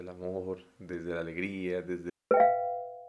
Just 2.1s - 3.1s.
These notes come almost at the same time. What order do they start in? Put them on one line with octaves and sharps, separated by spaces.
B4 G5 E5 F5